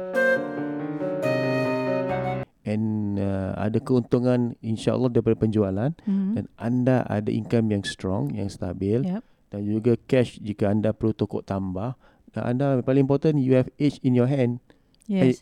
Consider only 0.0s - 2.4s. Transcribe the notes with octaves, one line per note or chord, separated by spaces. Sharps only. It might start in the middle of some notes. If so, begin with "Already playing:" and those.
Already playing: F#3
A#3 C5
D3
D3
D#3
F#3
C3 D#5
C3
C3
F#3
C2 F#5
F#5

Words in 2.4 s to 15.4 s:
and uh, ada keuntungan insyaallah daripada penjualan Mhm. dan anda ada income yang strong, yang stabil Yep. dan juga cash jika anda perlu tokok tambah dan anda paling important you have age in your hand Yes.